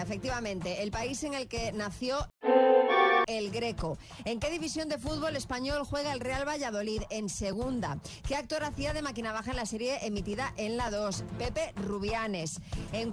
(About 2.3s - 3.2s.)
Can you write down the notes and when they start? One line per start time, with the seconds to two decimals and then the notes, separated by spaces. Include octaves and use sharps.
2.43 B3 C4 A4
2.89 A#3 F#4 G4 C#6 D6 A6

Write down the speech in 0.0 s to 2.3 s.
efectivamente, el país en el que nació